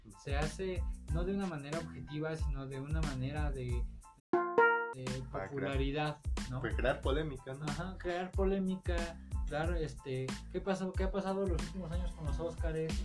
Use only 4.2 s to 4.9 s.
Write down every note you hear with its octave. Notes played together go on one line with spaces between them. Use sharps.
F4
A#4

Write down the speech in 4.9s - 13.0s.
popularidad, ¿no? Pues crear polémica, ¿no? Ajá, crear polémica, dar este, ¿qué pasó? ¿Qué ha pasado los últimos años con los Óscares?